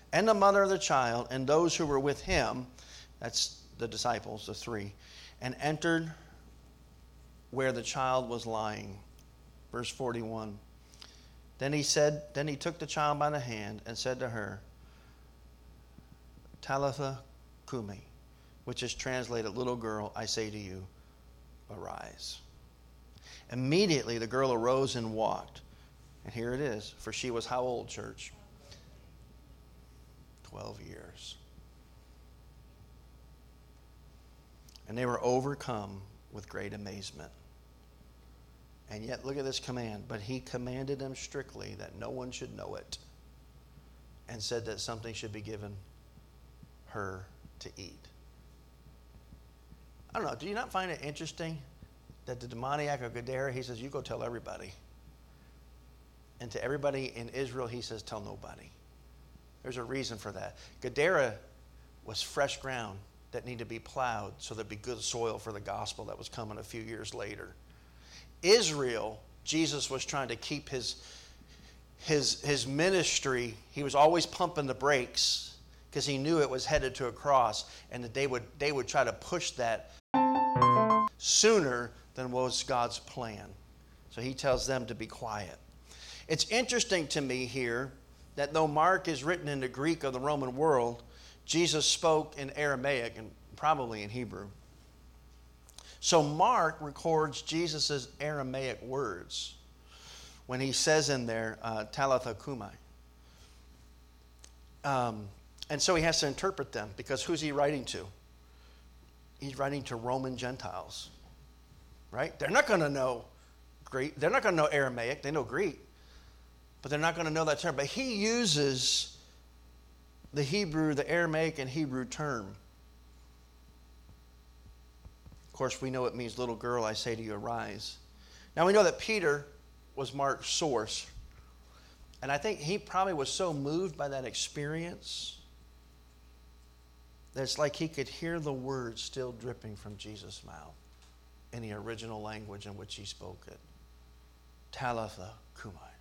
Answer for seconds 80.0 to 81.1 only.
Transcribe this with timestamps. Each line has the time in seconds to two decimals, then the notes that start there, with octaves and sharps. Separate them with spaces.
80.14 C4 A5
80.35 C4 A5
80.55 B2
80.62 C6
80.76 A3
80.90 C6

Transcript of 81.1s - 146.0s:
sooner than was God's plan. So he tells them to be quiet. It's interesting to me here that though Mark is written in the Greek of the Roman world, Jesus spoke in Aramaic and probably in Hebrew. So Mark records Jesus' Aramaic words when he says in there, uh, Talitha Kumai. Um, and so he has to interpret them because who's he writing to? He's writing to Roman Gentiles, right? They're not going to know Greek. They're not going to know Aramaic. They know Greek, but they're not going to know that term. But he uses the Hebrew, the Aramaic and Hebrew term. Of course, we know it means little girl, I say to you, arise. Now we know that Peter was Mark's source. And I think he probably was so moved by that experience it's like he could hear the words still dripping from Jesus' mouth in the original language in which he spoke it. Talitha Kumai.